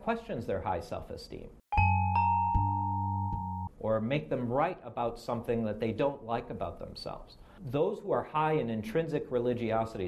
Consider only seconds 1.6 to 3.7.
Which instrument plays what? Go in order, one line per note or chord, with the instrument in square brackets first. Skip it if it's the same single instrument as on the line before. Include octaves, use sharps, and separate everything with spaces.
[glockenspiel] G#5
[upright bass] F#2 [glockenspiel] A5
[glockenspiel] A#5
[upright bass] G2
F#2